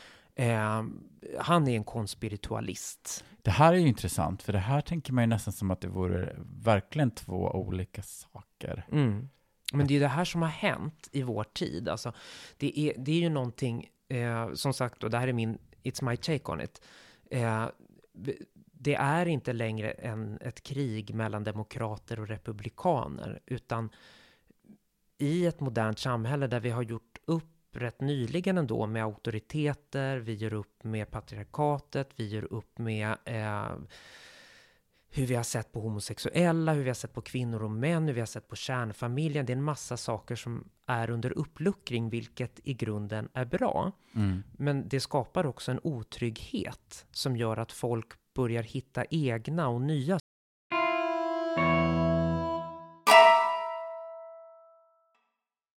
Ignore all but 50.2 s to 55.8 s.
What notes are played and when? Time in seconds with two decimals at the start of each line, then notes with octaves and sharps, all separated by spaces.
50.72 E4 F4
51.57 E2 C#5
53.07 E5 A#5 B5 D6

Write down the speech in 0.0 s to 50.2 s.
Eh, han är en konspiritualist. Det här är ju intressant, för det här tänker man ju nästan som att det vore verkligen två olika saker. Mm. Men det är ju det här som har hänt i vår tid. Alltså, det, är, det är ju någonting, eh, som sagt, och det här är min, it's my take on it. Eh, det är inte längre en, ett krig mellan demokrater och republikaner, utan i ett modernt samhälle där vi har gjort upp rätt nyligen ändå med auktoriteter, vi gör upp med patriarkatet, vi gör upp med eh, hur vi har sett på homosexuella, hur vi har sett på kvinnor och män, hur vi har sett på kärnfamiljen. Det är en massa saker som är under uppluckring, vilket i grunden är bra. Mm. Men det skapar också en otrygghet som gör att folk börjar hitta egna och nya